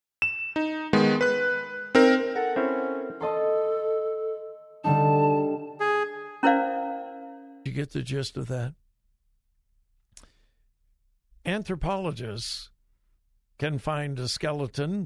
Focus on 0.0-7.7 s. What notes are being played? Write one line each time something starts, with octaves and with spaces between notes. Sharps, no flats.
E7
D#4
D#3 G#3 B3
B4 F#6
C4 D#4 A#4
A4 A#4 F#5
C4 C#4 E4 C#5
A4 D#5 A5 C6
D3 G3 D#4 A5
G#4
C#4 E4 A#4 C5 D5 F5